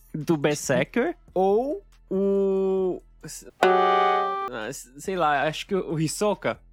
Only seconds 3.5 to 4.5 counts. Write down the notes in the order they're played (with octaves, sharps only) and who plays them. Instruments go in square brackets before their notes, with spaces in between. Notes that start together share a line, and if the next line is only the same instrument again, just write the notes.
[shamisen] F#3 [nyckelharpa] G4 [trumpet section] G#4 D#5 F#5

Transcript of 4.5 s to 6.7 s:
Sei lá, acho que o Hisoka?